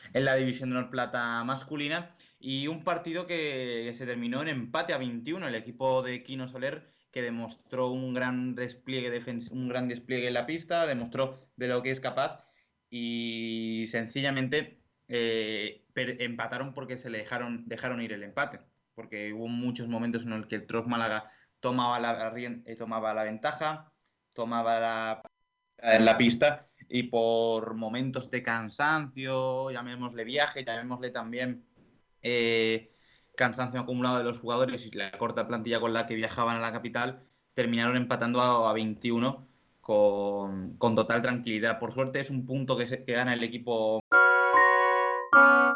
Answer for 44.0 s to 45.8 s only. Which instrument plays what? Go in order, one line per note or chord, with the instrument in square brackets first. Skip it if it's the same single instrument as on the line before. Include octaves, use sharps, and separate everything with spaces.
[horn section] F#4 B4 C#5 [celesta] F6
[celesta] C6 A#6
[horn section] B3 C#4 [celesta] D6 F6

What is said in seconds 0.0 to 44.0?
en la división de honor plata masculina. Y un partido que se terminó en empate a 21 el equipo de Quino Soler que demostró un gran despliegue un gran despliegue en la pista demostró de lo que es capaz y sencillamente eh, empataron porque se le dejaron dejaron ir el empate porque hubo muchos momentos en los que el Trost Málaga tomaba la, eh, tomaba la ventaja tomaba la la pista y por momentos de cansancio, llamémosle viaje, llamémosle también eh, cansancio acumulado de los jugadores y la corta plantilla con la que viajaban a la capital, terminaron empatando a, 21 con, total tranquilidad. Por suerte es un punto que, se, que gana el equipo